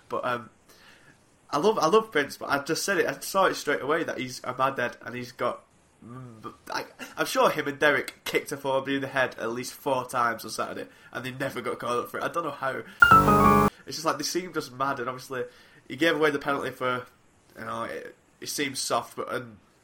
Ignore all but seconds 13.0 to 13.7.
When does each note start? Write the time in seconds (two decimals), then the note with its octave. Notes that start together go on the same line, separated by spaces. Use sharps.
13.02 F6
13.11 G1 E6
13.28 G#3 D#6
13.40 C#6
13.44 G#3 D6